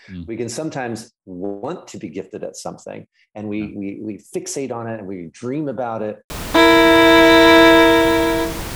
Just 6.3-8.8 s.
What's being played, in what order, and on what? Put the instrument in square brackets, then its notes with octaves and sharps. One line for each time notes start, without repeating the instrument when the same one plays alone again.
[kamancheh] E4 A#4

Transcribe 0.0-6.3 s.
Mm. We can sometimes want to be gifted at something and we, yeah. we, we fixate on it and we dream about it.